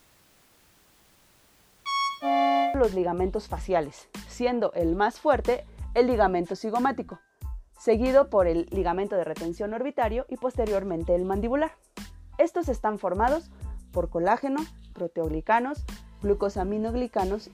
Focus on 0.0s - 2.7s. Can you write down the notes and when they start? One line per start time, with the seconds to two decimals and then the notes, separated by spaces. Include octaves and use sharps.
1.86 C#6
2.23 C#4 D5 F5